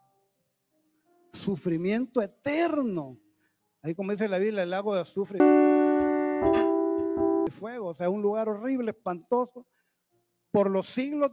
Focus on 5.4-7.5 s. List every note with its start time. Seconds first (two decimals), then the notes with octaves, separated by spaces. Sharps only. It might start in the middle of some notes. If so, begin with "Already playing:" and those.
Already playing: D4 F#4
6.42 E4 G4
7.17 E4 G4